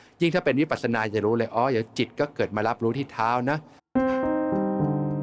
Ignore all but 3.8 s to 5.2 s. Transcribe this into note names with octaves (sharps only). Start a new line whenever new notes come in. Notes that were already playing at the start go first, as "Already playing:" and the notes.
C4
D#4
G3
D3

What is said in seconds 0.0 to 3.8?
ยิ่งถ้าเป็นวิปัสสนาจะรู้เลยอ๋อเดี๋ยวจิตก็เกิดมารับรู้ที่เท้านะ